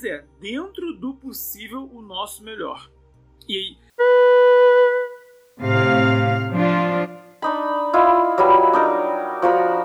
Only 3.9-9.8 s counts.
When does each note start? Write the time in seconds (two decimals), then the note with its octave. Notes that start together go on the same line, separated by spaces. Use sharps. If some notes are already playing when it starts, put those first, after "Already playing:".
4.00 B4
5.60 A2 C3 F5
6.53 F3 D4 F4
7.42 D4 D#4 B5
7.93 E4 F4 D#5
8.38 F#3 G3 B4
8.73 D4 D#4 A#4
9.42 F3 F#4 A#4 B5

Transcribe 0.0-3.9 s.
é, dentro do possível, o nosso melhor. E